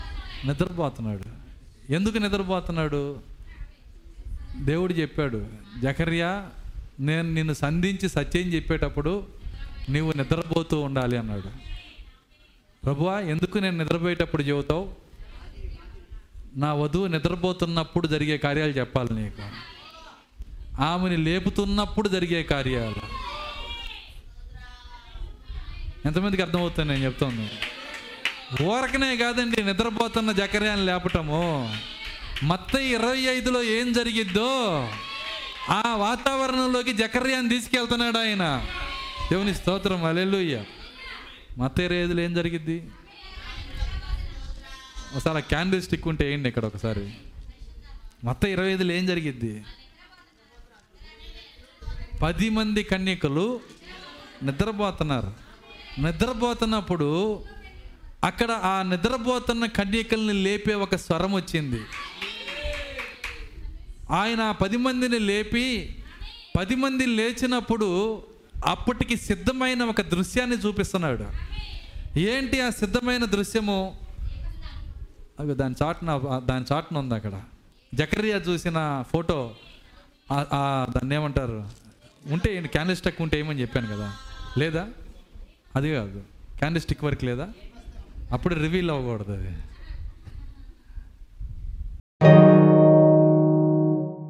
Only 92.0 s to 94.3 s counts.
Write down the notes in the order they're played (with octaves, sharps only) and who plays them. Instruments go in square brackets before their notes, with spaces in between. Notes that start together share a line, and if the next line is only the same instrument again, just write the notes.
[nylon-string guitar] D#3 F#3 G3 G#4 D#5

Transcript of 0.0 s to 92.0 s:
నిద్రపోతున్నాడు. ఎందుకు నిద్రపోతున్నాడు? దేవుడు చెప్పాడు జకర్యా నేను నిన్ను సంధించి సత్యం చెప్పేటప్పుడు నీవు నిద్రపోతూ ఉండాలి అన్నాడు. ప్రభువా ఎందుకు నేను నిద్రపోయేటప్పుడు చెబుతావు? నా వధువు నిద్రపోతున్నప్పుడు జరిగే కార్యాలు చెప్పాలి నీకు. ఆమెని లేపుతున్నప్పుడు జరిగే కార్యాలు. ఎంతమందికి అర్థమవుతుంది నేను చెప్తాను? ఊరకనే కాదండి నిద్రపోతున్న జకర్యాన్ని లేపటము. మత్త ఇరవై ఐదులో ఏం జరిగిద్దో ఆ వాతావరణంలోకి జకర్యాన్ని తీసుకెళ్తున్నాడు ఆయన. దేవుని స్తోత్రం అలెలుయ్య మత్త ఇరవై ఏం జరిగిద్ది? ఒకసారి క్యాండిల్ స్టిక్ ఉంటే వేయండి ఇక్కడ ఒకసారి. మొత్తం ఇరవై ఐదులో ఏం జరిగిద్ది? పది మంది కన్యకలు నిద్రపోతున్నారు. నిద్రపోతున్నప్పుడు అక్కడ ఆ నిద్రపోతున్న కన్యకల్ని లేపే ఒక స్వరం వచ్చింది. ఆయన పది మందిని లేపి పది మంది లేచినప్పుడు అప్పటికి సిద్ధమైన ఒక దృశ్యాన్ని చూపిస్తున్నాడు. ఏంటి ఆ సిద్ధమైన దృశ్యము? అవి దాని చాటున దాని చాటున ఉంది అక్కడ? జకరియా చూసిన ఫోటో. దాన్ని ఏమంటారు? ఉంటే క్యాండిల్ స్టిక్ ఉంటే ఏమని చెప్పాను కదా. లేదా? అది కాదు. క్యాండిల్ స్టిక్ వరకు లేదా? అప్పుడు రివీల్ అవ్వకూడదు అది.